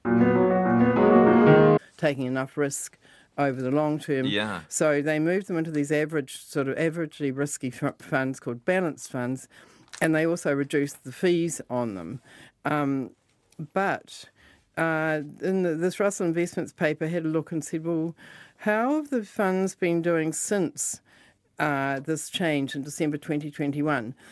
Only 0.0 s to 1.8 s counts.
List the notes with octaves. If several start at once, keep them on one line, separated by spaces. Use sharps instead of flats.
A#2 F#3
B3
F#3
F#4
A#2
B3
F#3 G#3
A#3
G#3 F#4
F3 A#3
G#3
D#3 G#4
F4